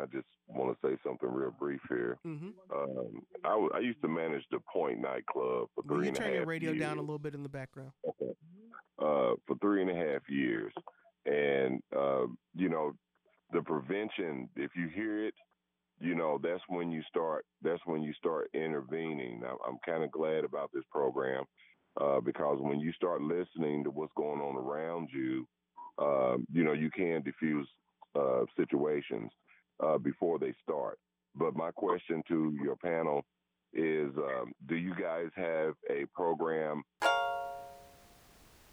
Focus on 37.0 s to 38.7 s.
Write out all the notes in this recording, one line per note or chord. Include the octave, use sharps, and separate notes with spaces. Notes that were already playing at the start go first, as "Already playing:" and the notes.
G#4 A#4 C#5 F5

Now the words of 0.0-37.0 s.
I just want to say something real brief here. Mm-hmm. Um, I, w- I used to manage the Point nightclub for Will you turn your radio years. down a little bit in the background? Okay. Uh, for three and a half years, and uh, you know, the prevention. If you hear it, you know that's when you start. That's when you start intervening. I'm, I'm kind of glad about this program uh, because when you start listening to what's going on around you, um, you know you can diffuse uh, situations uh, before they start. But my question to your panel is: um, Do you guys have a program